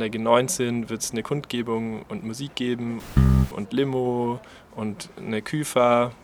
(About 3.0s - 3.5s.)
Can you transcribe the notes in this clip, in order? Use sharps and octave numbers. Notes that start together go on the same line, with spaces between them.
C2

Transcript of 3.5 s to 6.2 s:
und Limo und eine Küfer